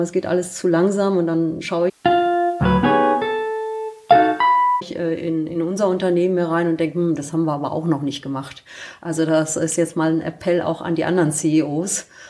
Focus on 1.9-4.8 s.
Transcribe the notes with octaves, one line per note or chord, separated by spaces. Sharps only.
F4
D2 A2 F#3 B4
B3 D#4 G4 G#4 B4 C#5
A4
D#4 F#4 A4 F5
B5